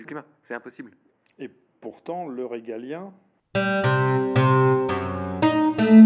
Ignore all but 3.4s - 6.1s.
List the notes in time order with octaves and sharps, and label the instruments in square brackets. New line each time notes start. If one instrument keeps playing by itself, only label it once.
[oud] G3
C3
C3
F#2
D#4
A3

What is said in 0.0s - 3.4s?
climat. C'est impossible. Et pourtant, le régalien,